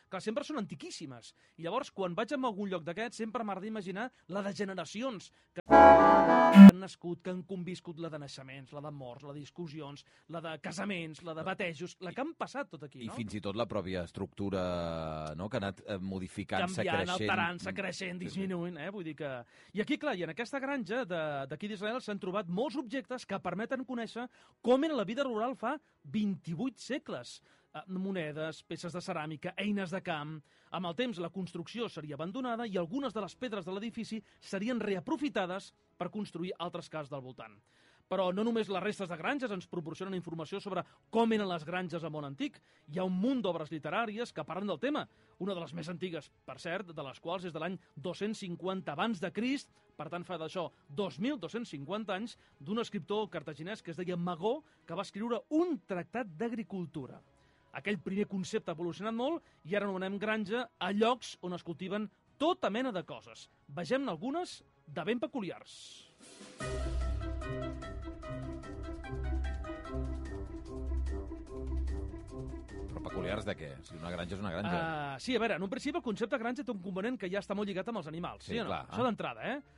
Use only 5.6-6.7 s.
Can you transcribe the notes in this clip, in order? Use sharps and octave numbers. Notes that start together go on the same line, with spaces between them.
D2 D3 A3 C#4 E4
E3 G3 D4 G4
E3 B3 E4
G3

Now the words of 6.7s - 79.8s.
han nascut, que han conviscut la de naixements, la de morts, la de discussions, la de casaments, la de batejos, la que han passat tot aquí, I no? fins i tot la pròpia estructura no? que ha anat eh, modificant-se, canviant, creixent. alterant-se, creixent, disminuint, eh? Vull dir que... I aquí, clar, i en aquesta granja d'aquí d'Israel s'han trobat molts objectes que permeten conèixer com era la vida rural fa 28 segles. Eh, Monedes, peces de ceràmica, eines de camp... Amb el temps, la construcció seria abandonada i algunes de les pedres de l'edifici serien reaprofitades per construir altres cases del voltant. Però no només les restes de granges ens proporcionen informació sobre com eren les granges al món antic. Hi ha un munt d'obres literàries que parlen del tema. Una de les més antigues, per cert, de les quals és de l'any 250 abans de Crist, per tant fa d'això 2.250 anys, d'un escriptor cartaginès que es deia Magó, que va escriure un tractat d'agricultura. Aquell primer concepte ha evolucionat molt i ara anomenem granja a llocs on es cultiven tota mena de coses. Vegem algunes de ben peculiars. Peculiars de què? Si una granja és una granja. Uh, sí, a veure, en un principi el concepte granja té un component que ja està molt lligat amb els animals, sí, Sí, o no? clar. Això d'entrada, eh?